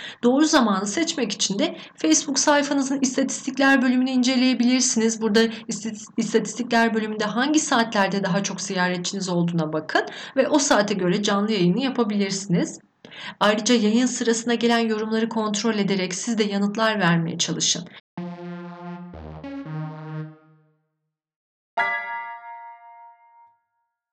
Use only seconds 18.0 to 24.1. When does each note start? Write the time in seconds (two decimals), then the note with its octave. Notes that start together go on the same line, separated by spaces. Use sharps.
18.17 F3
19.13 D#2
19.44 C#4
19.65 D#3
21.77 F5 A#5 D6 F6 G#6 B6